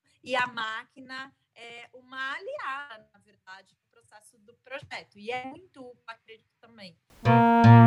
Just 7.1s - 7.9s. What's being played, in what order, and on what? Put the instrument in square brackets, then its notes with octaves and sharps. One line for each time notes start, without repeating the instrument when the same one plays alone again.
[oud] B2 [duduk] A#3
[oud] A#2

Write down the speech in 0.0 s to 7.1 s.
e a máquina é uma aliada, na verdade, no processo do projeto. E é muito, acredito também.